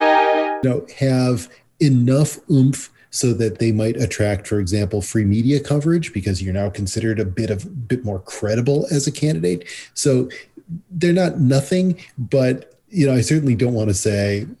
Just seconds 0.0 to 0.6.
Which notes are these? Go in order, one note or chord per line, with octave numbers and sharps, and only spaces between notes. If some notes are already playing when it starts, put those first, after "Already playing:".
Already playing: D#4 G4 A#4 D#5 G#5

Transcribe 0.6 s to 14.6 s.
know, have enough oomph so that they might attract, for example, free media coverage because you're now considered a bit of bit more credible as a candidate. So they're not nothing, but you know, I certainly don't want to say